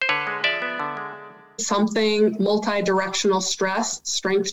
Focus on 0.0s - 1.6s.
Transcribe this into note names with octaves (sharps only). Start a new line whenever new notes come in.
C5
D3 B4 C#5
G#3
F3 D5 E5
B3
D3
G#3